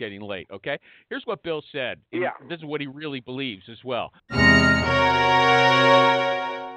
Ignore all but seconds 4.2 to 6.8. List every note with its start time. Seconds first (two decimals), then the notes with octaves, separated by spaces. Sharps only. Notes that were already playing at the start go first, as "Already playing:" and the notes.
4.33 E2 C3 G#3 F6 A#6 C#7
4.86 C3 F#4 A#4 C#5